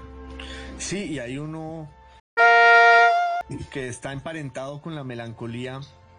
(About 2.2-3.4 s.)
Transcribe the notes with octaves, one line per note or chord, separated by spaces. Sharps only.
A#4 F5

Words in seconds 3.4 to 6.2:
que está emparentado con la melancolía